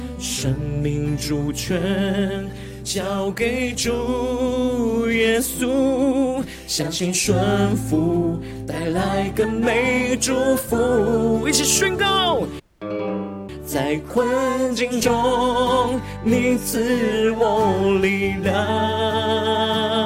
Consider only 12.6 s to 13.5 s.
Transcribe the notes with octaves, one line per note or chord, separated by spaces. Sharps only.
G#2
G#3
G3
G2